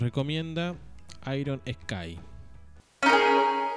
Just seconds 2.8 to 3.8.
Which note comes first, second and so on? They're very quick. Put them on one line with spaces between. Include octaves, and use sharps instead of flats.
C#4 D#4 A#4 G#4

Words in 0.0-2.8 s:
recomienda Iron Sky.